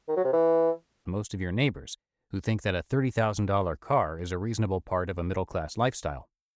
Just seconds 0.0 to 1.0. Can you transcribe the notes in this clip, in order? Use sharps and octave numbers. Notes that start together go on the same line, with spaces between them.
D#3
F#3
C3
E3